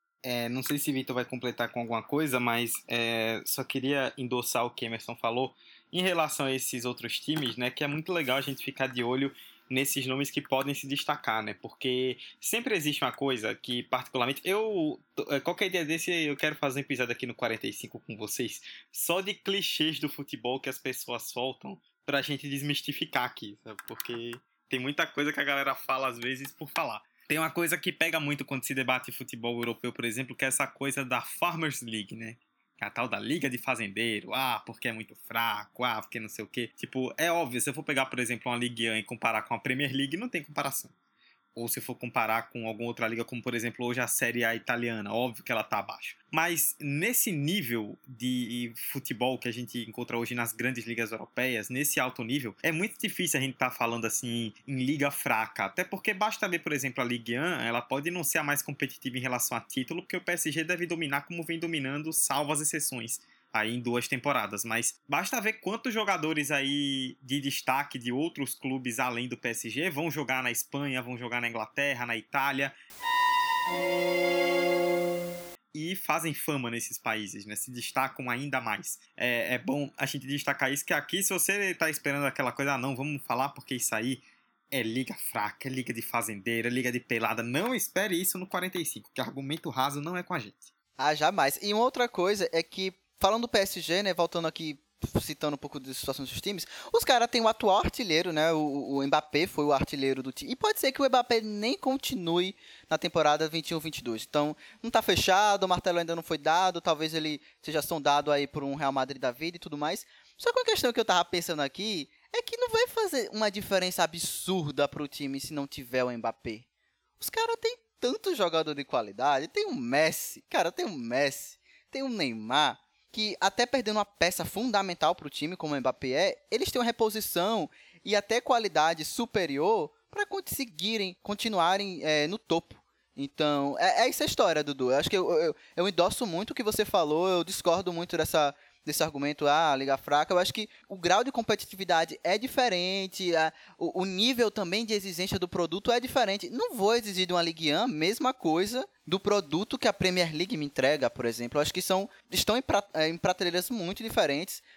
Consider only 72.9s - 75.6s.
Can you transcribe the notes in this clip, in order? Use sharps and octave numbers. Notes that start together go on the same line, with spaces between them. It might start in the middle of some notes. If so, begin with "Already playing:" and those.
A#5 B5
F3 C#4 F5